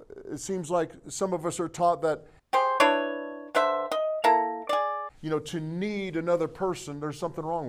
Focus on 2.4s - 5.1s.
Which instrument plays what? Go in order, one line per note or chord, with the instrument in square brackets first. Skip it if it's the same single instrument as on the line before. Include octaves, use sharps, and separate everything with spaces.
[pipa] G4 G#4 C5
D4 E4 B4 C#5
D3 B4 C5 E5
D#5
A#3 E4 A4 A#5
G#4 D5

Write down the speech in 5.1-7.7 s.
you know, to need another person, there's something wrong